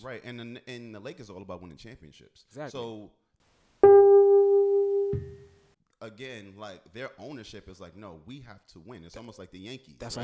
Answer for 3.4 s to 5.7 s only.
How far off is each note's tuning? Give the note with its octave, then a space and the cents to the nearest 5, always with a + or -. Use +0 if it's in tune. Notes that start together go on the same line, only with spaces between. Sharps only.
G4 +35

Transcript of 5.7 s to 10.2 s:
again like their ownership is like no we have to win it's almost like the yankees That's right?